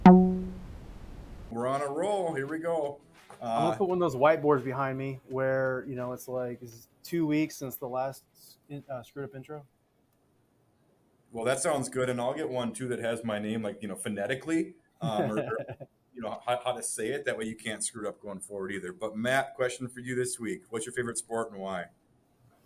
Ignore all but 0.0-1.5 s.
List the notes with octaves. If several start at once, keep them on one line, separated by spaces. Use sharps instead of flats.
F#3